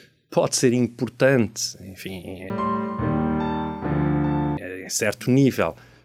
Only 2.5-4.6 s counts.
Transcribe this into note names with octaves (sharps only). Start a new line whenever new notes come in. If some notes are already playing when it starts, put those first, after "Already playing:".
Already playing: A2 G3
C6
D#2 D#3 G3
A5
D2 D3 F3
A5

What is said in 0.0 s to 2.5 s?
pode ser importante, enfim,